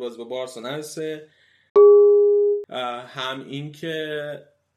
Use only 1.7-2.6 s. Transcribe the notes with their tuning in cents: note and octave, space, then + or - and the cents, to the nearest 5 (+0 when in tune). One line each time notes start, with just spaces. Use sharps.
G#4 -20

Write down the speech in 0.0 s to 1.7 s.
بازی با بارسا نرسه.